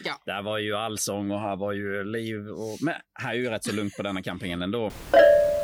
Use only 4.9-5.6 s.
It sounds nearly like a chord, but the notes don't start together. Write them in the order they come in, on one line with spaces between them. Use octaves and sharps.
C#5 E5 D5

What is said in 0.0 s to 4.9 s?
ja. Där var ju allsång och här var ju liv. Och, men här är ju rätt så lugnt på denna campingen ändå.